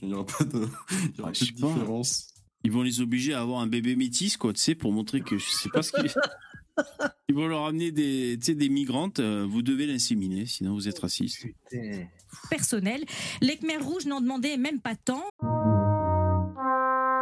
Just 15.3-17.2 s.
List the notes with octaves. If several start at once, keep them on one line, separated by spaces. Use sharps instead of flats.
A#2 D#4
A2
G2
G#2
F#2
C4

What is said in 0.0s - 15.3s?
Il n'y aura pas de, il y aura Ah, plus de pas. différence. Ils vont les obliger à avoir un bébé métis, quoi, tu sais, pour montrer que je sais pas ce qu'ils. Ils vont leur amener des, tu sais, des migrantes. euh, vous devez l'inséminer, sinon vous êtes raciste. Personnel. Les Khmers rouges n'en demandaient même pas tant.